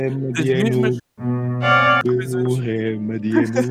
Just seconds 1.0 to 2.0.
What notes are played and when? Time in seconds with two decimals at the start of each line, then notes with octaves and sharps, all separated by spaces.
1.18 B2
1.59 C4 C#5 D5 F5 F#5 G#5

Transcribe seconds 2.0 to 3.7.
coisas.